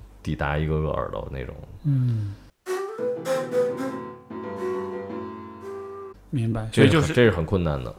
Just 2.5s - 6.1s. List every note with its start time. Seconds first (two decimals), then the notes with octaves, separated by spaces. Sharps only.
2.67 F#4
2.77 G4
2.89 A4
2.98 A2 C3 B4
3.16 C3 E3
3.26 C5
3.29 C3
3.34 B2 D3
3.52 A2 C3 B4
3.69 F#2 A2
3.78 C4
3.86 F#2 A2
4.30 F#2 A2
4.43 G2
4.57 F#2 F#4
4.74 G2
4.93 G2
5.10 F#2 A2
5.62 G4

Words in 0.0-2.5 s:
抵达一个个耳朵那种？嗯，